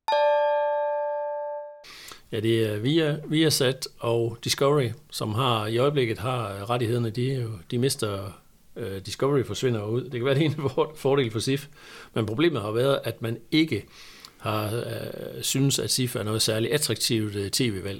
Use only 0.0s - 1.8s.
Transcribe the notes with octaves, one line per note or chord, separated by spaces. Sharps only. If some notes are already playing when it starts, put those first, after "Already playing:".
D5 A5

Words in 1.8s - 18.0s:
ja, det er via, Viasat og Discovery, som har i øjeblikket har øh, rettighederne, de, jo, de mister Discovery forsvinder ud. Det kan være, det ene fordel for SIF, men problemet har været, at man ikke har øh, synes, at SIF er noget særligt attraktivt øh, tv-valg.